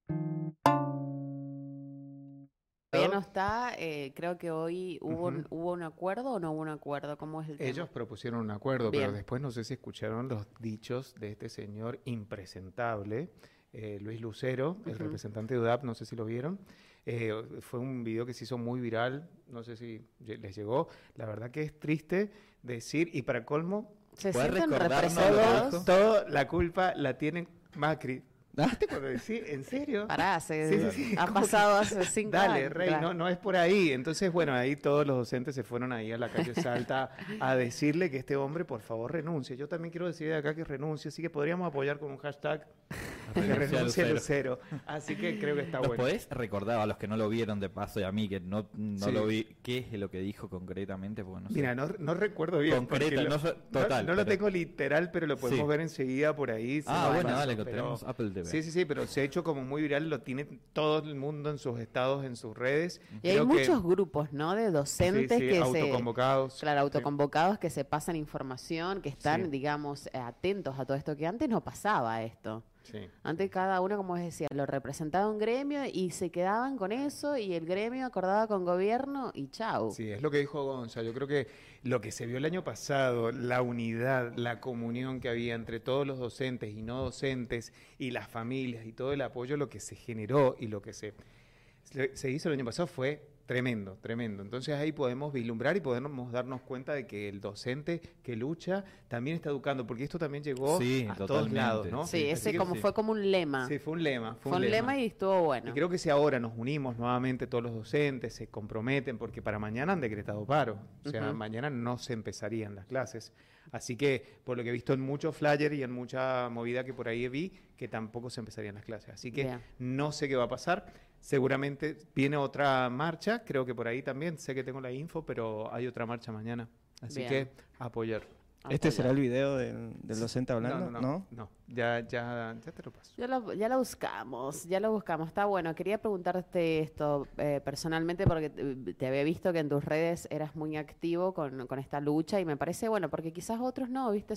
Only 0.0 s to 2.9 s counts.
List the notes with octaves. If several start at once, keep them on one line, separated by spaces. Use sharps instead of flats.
D#3 F3
C#3 D4 F4